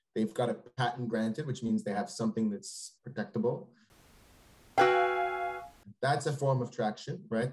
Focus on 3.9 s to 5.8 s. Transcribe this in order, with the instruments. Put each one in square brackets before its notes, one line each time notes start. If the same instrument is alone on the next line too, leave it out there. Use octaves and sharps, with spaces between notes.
[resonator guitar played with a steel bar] F#4 B4 G5 [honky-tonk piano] F5 G#5 E6